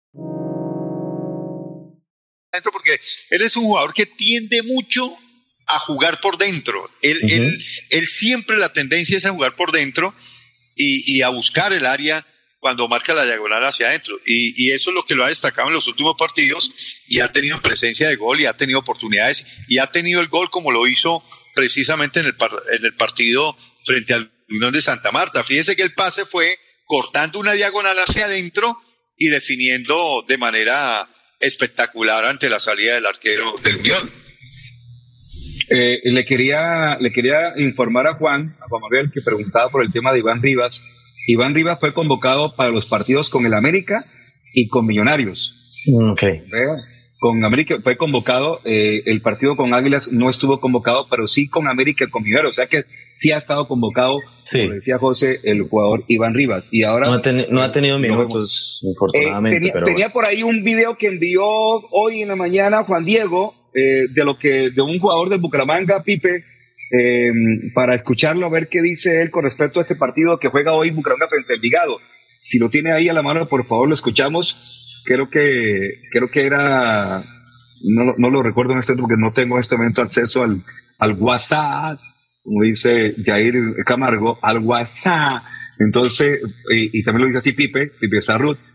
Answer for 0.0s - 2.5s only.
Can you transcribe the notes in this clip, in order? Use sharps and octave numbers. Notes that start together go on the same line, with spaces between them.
C#3 E3 F#3 D#4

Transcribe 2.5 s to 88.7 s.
adentro, porque él es un jugador que tiende mucho a jugar por dentro. Él, él, él siempre la tendencia es a jugar por dentro y, a buscar el área cuando marca la diagonal hacia adentro. Y, eso es lo que lo ha destacado en los últimos partidos y ha tenido presencia de gol y ha tenido oportunidades y ha tenido el gol como lo hizo precisamente en el, par- en el partido frente al Unión de Santa Marta. Fíjese que el pase fue cortando una diagonal hacia adentro y definiendo de manera espectacular ante la salida del arquero del Unión. Eh, le quería le quería informar a Juan, a Juan Manuel, que preguntaba por el tema de Iván Rivas. Iván Rivas fue convocado para los partidos con el América y con Millonarios. Ok. Vea, Con América fue convocado, eh, el partido con Águilas no estuvo convocado, pero sí con América y con Millonarios. O sea que sí ha estado convocado, como decía José, el jugador Iván Rivas. Y ahora No ha, no ha tenido minutos, infortunadamente, eh, tenía, pero tenía por ahí un video que envió hoy en la mañana Juan Diego eh, de lo que de un jugador de Bucaramanga, Pipe, eh, para escucharlo a ver qué dice él con respecto a este partido que juega hoy Bucaramanga frente a Envigado. Si lo tiene ahí a la mano, por favor, lo escuchamos. Creo que creo que era no, no lo recuerdo en este momento porque no tengo en este momento acceso al, al WhatsApp, como dice Jair Camargo, al WhatsApp. Entonces, y, y también lo dice así Pipe, Pipe Sarrut,